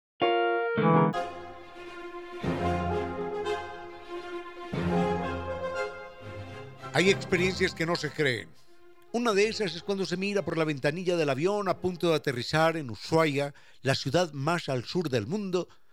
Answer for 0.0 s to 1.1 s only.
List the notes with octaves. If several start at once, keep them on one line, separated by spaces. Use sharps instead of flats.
F4 A#4 C#5 F5
D3 E3 G#3 A3
C#3 B3 G#4 A#4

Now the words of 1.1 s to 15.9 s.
Hay experiencias que no se creen. Una de esas es cuando se mira por la ventanilla del avión a punto de aterrizar en Ushuaia, la ciudad más al sur del mundo,